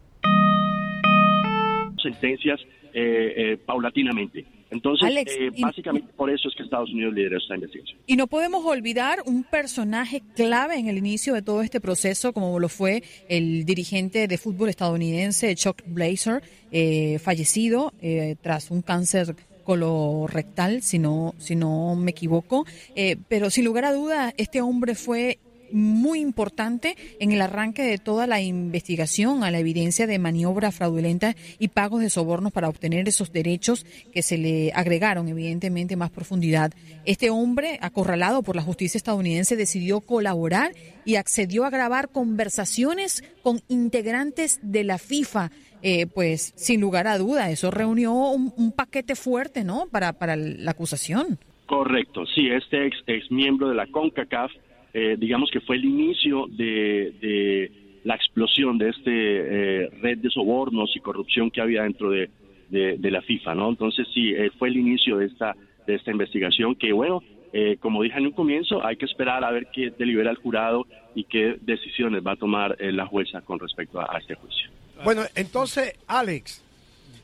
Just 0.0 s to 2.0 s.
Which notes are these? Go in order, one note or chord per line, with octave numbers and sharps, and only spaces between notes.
E3 G3 A#3 D#5
E3 G3 A#3 D#5
A4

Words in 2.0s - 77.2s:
sentencias eh, eh. Entonces, básicamente por eso es que Estados Unidos lidera esta investigación. Y no podemos olvidar un personaje clave en el inicio de todo este proceso, como lo fue el dirigente de fútbol estadounidense Chuck Blazer, fallecido tras un cáncer colorectal, si no, si no me equivoco. pero sin lugar a duda, este hombre fue muy importante en el arranque de toda la investigación a la evidencia de maniobra fraudulenta y pagos de sobornos para obtener esos derechos que se le agregaron evidentemente más profundidad. Este hombre, acorralado por la justicia estadounidense, decidió colaborar y accedió a grabar conversaciones con integrantes de la FIFA. Eh, pues sin lugar a duda, eso reunió un, paquete fuerte, ¿no? Para, para la acusación. Correcto, sí, este ex, ex miembro de la CONCACAF eh, digamos que fue el inicio de, la explosión de este eh, red de sobornos y corrupción que había dentro de, la FIFA, ¿no? Entonces sí, eh, fue el inicio de esta de esta investigación que bueno, como dije en un comienzo, hay que esperar a ver qué delibera el jurado y qué decisiones va a tomar la jueza con respecto a, este juicio. Bueno, entonces, Alex,